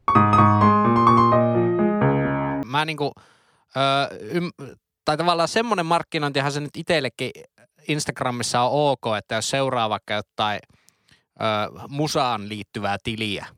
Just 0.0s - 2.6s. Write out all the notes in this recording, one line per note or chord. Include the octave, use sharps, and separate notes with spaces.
C#6
G#2 D#6
D#6
G#2 C#6
G#3 C6
A#2
C6
A#2 C#6
C6
A#2 D#5
F3
G#3
C#2
C#3